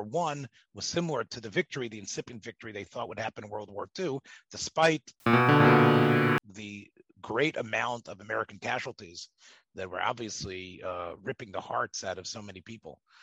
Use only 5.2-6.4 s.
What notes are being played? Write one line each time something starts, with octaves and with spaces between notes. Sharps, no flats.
A#2
B2
D3
A#2
B2